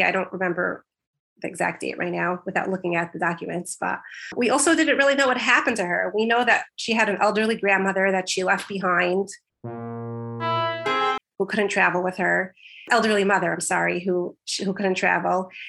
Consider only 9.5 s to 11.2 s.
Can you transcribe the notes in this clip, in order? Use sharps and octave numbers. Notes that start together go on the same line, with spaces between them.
A#2
E4
C4 G#4
G5